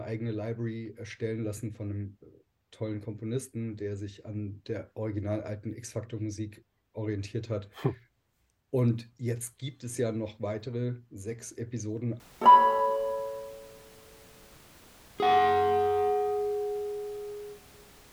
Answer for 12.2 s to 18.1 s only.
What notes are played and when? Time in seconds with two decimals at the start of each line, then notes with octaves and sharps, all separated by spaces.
12.41 A4 C#5 B5
15.20 G#4 F#5